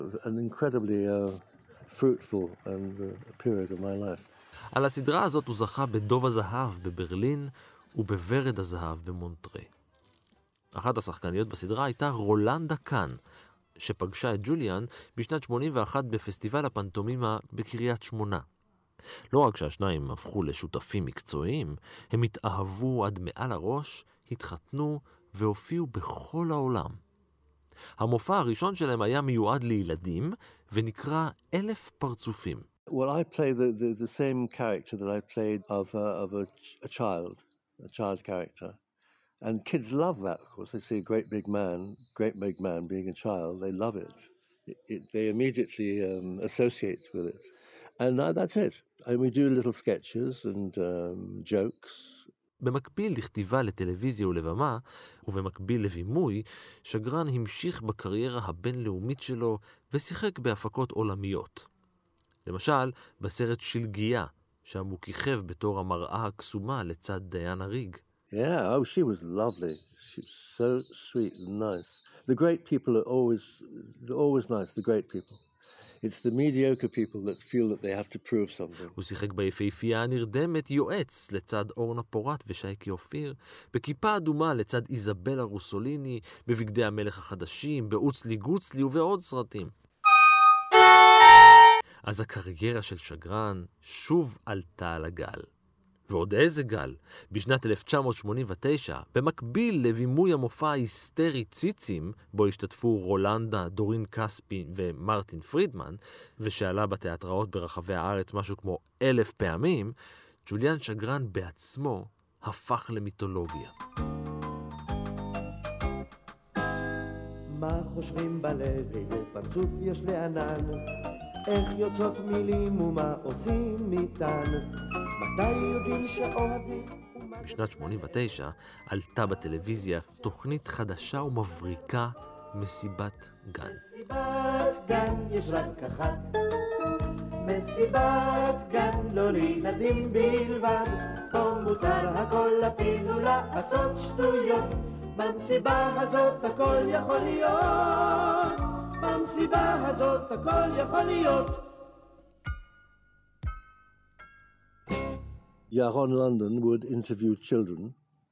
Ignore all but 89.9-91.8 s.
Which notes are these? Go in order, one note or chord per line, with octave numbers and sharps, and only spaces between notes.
G5 D#6
F#4 A4
G5 A#5